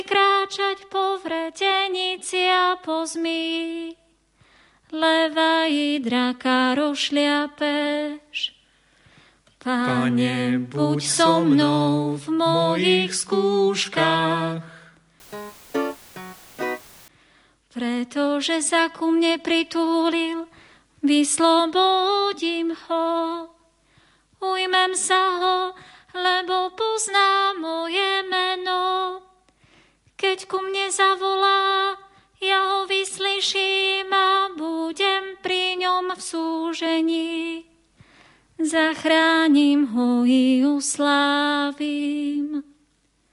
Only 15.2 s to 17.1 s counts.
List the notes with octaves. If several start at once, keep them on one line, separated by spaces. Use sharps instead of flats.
G#3
C#4 F4 A4 D5
F#3
B3 D#4 F#4 B4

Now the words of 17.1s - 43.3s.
pretože sa ku mne pritúlil, vyslobodím ho. Ujmem sa ho, lebo pozná moje meno. Keď ku mne zavolá, ja ho vyslyším a budem pri ňom v súžení zachránim ho i uslávim.